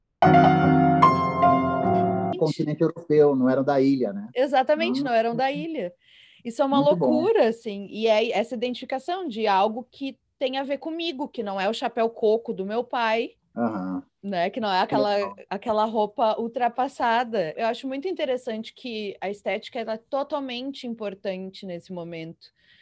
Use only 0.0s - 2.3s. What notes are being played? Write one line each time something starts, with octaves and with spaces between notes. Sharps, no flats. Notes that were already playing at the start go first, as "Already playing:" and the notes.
F2 D#3 F#3 F#5
F5
F#5
F2 D#3 F#3
F#1 F2 C3 C6
F#1 F2 C3 F5
A1 A2 F#3